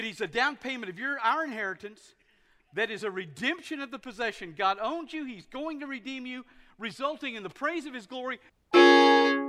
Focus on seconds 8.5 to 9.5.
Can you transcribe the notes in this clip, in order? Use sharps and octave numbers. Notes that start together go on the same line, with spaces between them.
C#4 F4 G#4 A#4 G#5